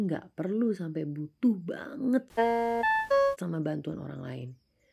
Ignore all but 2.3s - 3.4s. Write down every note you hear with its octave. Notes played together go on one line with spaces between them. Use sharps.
A#3
A5
C#5